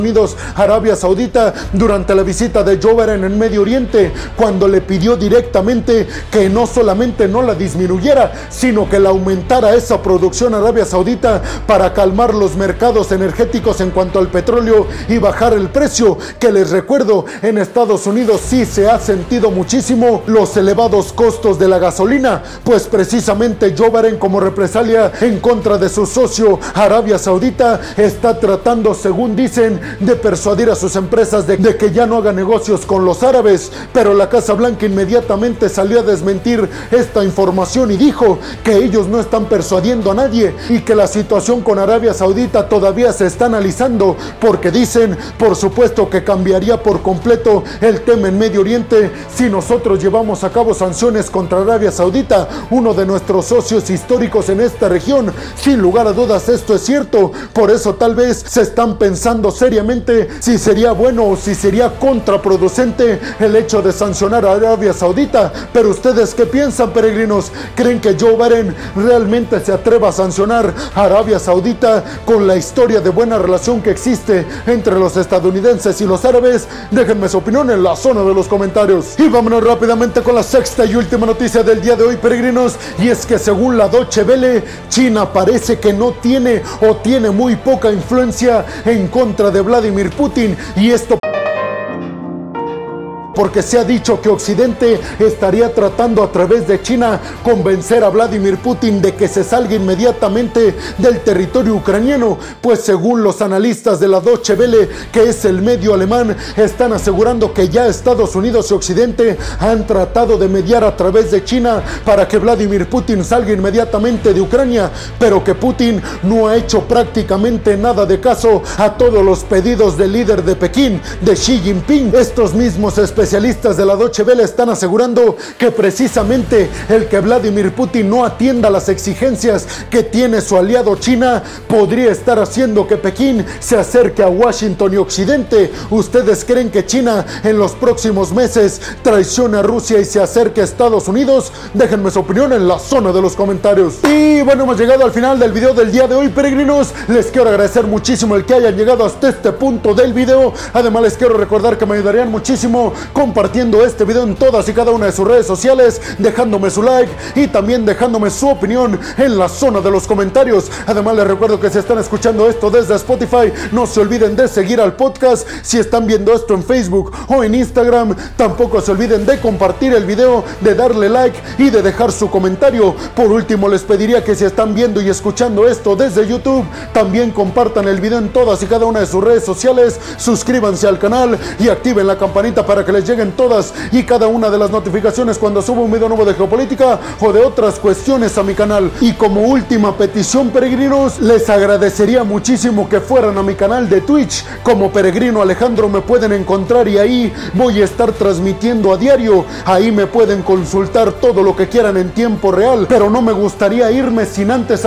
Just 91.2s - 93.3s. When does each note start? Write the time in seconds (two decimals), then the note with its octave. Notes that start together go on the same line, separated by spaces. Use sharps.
91.23 G#2 D#3 G3 D#5
91.34 D5
91.46 D#5
91.56 G#2 D#3 G3 C5
91.88 F2 D3 F3
92.21 F2 D3 F3
92.54 D#2 D3 F3 A#4
92.87 D#2 D3 F3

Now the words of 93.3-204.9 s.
porque se ha dicho que Occidente estaría tratando a través de China convencer a Vladimir Putin de que se salga inmediatamente del territorio ucraniano. Pues según los analistas de la Deutsche Welle, que es el medio alemán, están asegurando que ya Estados Unidos y Occidente han tratado de mediar a través de China para que Vladimir Putin salga inmediatamente de Ucrania, pero que Putin no ha hecho prácticamente nada de caso a todos los pedidos del líder de Pekín, de Xi Jinping. Estos mismos especialistas de la Deutsche Welle están asegurando que precisamente el que Vladimir Putin no atienda las exigencias que tiene su aliado China podría estar haciendo que Pekín se acerque a Washington y Occidente. ¿Ustedes creen que China en los próximos meses traicione a Rusia y se acerque a Estados Unidos? Déjenme su opinión en la zona de los comentarios. Y bueno, hemos llegado al final del video del día de hoy, peregrinos. Les quiero agradecer muchísimo el que hayan llegado hasta este punto del video. Además, les quiero recordar que me ayudarían muchísimo compartiendo este video en todas y cada una de sus redes sociales, dejándome su like y también dejándome su opinión en la zona de los comentarios. Además, les recuerdo que si están escuchando esto desde Spotify, no se olviden de seguir al podcast. Si están viendo esto en Facebook o en Instagram, tampoco se olviden de compartir el video, de darle like y de dejar su comentario. Por último, les pediría que si están viendo y escuchando esto desde YouTube, también compartan el video en todas y cada una de sus redes sociales, suscríbanse al canal y activen la campanita para que les lleguen y cada una de las notificaciones cuando subo un video nuevo de geopolítica o de otras cuestiones a mi canal. Y como última petición, peregrinos, les agradecería muchísimo que fueran a mi canal de Twitch. Como Peregrino Alejandro me pueden encontrar y ahí voy a estar transmitiendo a diario. Ahí me pueden consultar todo lo que quieran en tiempo real, pero no me gustaría irme sin antes